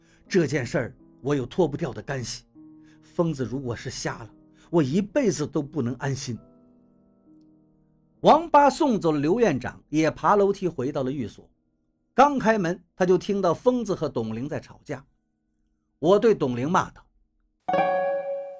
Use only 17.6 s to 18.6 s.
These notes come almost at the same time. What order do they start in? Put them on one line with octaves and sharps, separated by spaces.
F#5 C#5 G5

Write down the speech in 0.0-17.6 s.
这件事儿我有脱不掉的干系。疯子如果是瞎了，我一辈子都不能安心。王八送走了刘院长，也爬楼梯回到了寓所。刚开门，他就听到疯子和董玲在吵架。我对董玲骂道